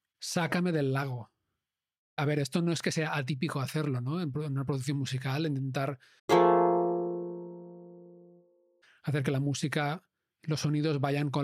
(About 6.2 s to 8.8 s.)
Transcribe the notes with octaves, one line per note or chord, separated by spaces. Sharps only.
F3 A3 A#3 G#4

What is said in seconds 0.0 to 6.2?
Sácame del lago. A ver, esto no es que sea atípico hacerlo, ¿no? En, en una producción musical, intentar